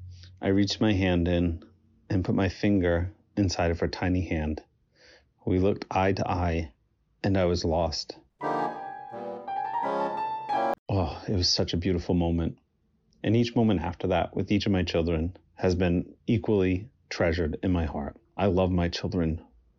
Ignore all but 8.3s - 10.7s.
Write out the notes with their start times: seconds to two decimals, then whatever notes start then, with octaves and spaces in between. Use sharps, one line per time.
8.41 D3 F3 A#3 D#4 G4 B5
8.59 G#5
8.76 G5
9.12 A#2 G3 B3
9.48 G5
9.56 G#5
9.65 A5
9.73 A#5
9.83 F3 G#3 C#4 B5
10.00 A5
10.17 A5
10.49 G#5
10.53 A#2 F#3 A#3 C#4 E4 G5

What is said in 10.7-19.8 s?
Oh, it was such a beautiful moment. And each moment after that, with each of my children, has been equally treasured in my heart. I love my children